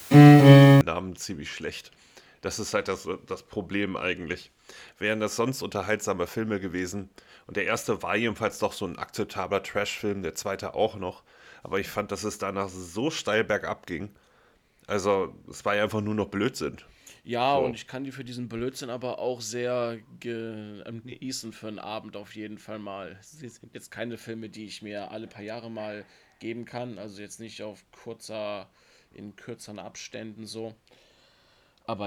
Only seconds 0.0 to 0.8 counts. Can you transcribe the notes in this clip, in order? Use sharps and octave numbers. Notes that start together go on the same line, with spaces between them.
D3
C#3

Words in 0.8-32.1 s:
Namen ziemlich schlecht. Das ist halt das, das Problem eigentlich. Wären das sonst unterhaltsame Filme gewesen. Und der erste war jedenfalls doch so ein akzeptabler Trash-Film, der zweite auch noch. Aber ich fand, dass es danach so steil bergab ging. Also es war ja einfach nur noch Blödsinn. Ja, So. und ich kann die für diesen Blödsinn aber auch sehr ähm, genießen für einen Abend auf jeden Fall mal. Es sind jetzt keine Filme, die ich mir alle paar Jahre mal geben kann, also jetzt nicht auf kurzer, in kürzeren Abständen so. Aber